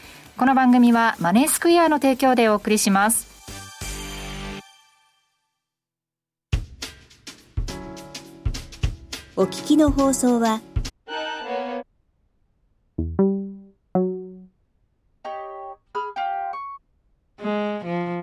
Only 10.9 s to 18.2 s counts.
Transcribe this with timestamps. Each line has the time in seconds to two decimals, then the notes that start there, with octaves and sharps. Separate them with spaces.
11.09 D#4 A#4 G5 A5 F#6
11.44 A#3 B3 C#5
12.98 E2
13.19 G3
13.95 F#3
15.25 D#4 G4 C#5
15.95 G#4 B5 F6
16.16 F4 G4 G5
16.53 C#6
17.41 G#3
17.85 F3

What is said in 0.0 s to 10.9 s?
この番組はマネースクエアの提供でお送りします。お聞きの放送は